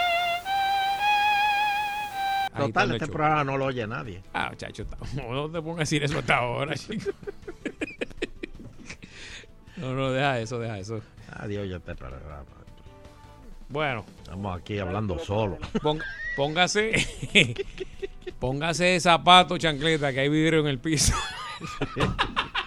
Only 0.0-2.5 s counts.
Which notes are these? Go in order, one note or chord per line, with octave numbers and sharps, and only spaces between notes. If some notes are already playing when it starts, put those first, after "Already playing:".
Already playing: F5
G5
G#5
G5